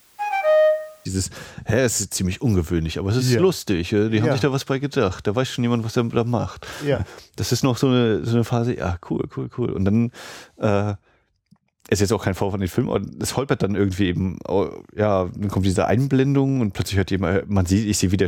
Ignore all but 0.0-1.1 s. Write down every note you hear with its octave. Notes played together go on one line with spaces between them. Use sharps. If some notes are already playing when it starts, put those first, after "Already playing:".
G#5
G5
D#5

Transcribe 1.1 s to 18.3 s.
Dieses, hä, es ist ziemlich ungewöhnlich, aber es ist ja. lustig. Die haben ja. sich da was bei gedacht. Da weiß schon jemand, was er da macht. Ja. Das ist noch so eine, so eine Phase, ja, cool, cool, cool. Und dann äh, ist jetzt auch kein Vorwurf an den Film, aber es holpert dann irgendwie eben, oh, ja, dann kommt diese Einblendung und plötzlich hört jemand, man sieht, ich sehe, wie der